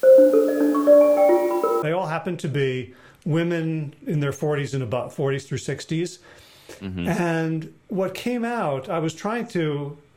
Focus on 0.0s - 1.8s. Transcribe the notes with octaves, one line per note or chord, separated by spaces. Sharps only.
C5
D4
A4
D#5
D4
C#6
D5
G#5
G5
F4
B5
A#4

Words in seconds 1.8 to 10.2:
they all happened to be women in their 40s and above, 40s through 60s. Mm-hmm. And what came out, I was trying to,